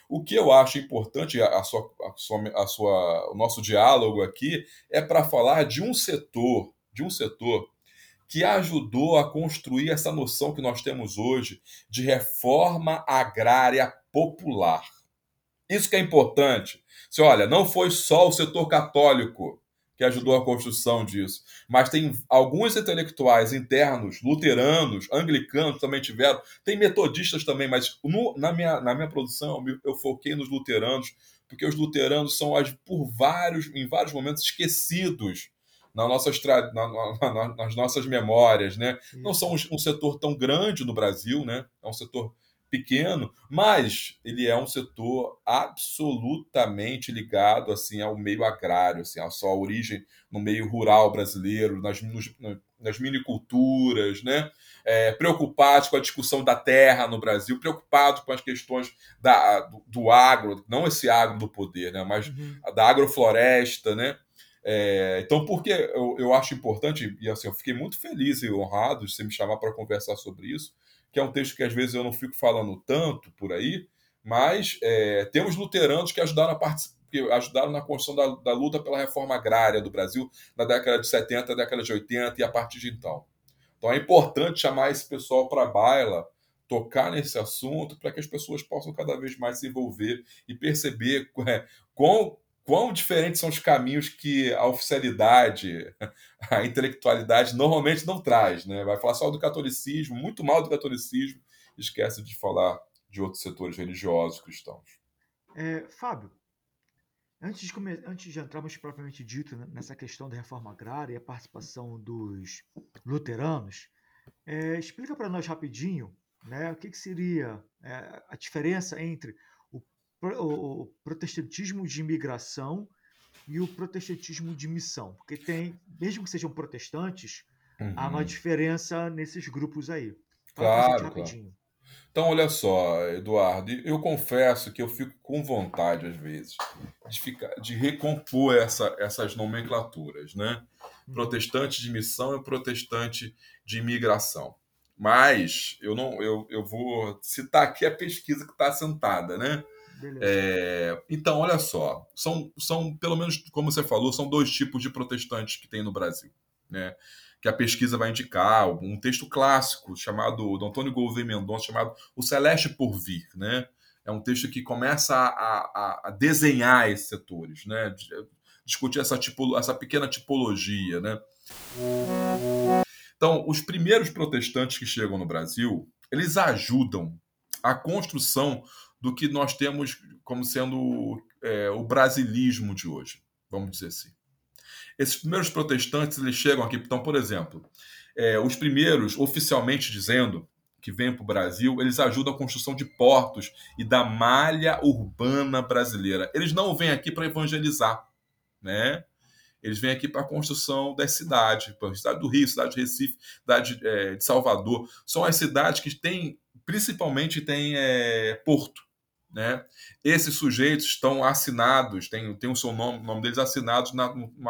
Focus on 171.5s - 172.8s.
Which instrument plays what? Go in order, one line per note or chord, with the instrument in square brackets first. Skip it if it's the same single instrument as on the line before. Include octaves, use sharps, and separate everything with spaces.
[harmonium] B2
F#3 B3 F#4
B2
F#3 B3 F#4